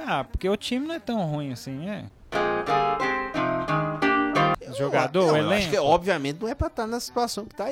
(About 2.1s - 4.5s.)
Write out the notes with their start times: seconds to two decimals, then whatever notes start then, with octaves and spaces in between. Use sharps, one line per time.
2.32 A#2 F3 G#3 C4
2.66 D3 G3 A#3 D#4 G#4
3.00 G#3 C4 G4 C5
3.34 C3 F3 C4 D#4
3.68 D#3 G#3 D4
4.02 A#3 D4 G4
4.35 D#3 G3 A#3 F4 C5